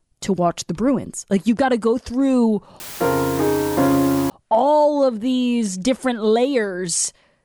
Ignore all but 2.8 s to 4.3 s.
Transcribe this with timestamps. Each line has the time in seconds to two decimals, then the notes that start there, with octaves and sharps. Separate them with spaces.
3.00 F2 C#3 F4 A#4
3.39 D#4 G#4
3.77 F2 C#3 C#4 F4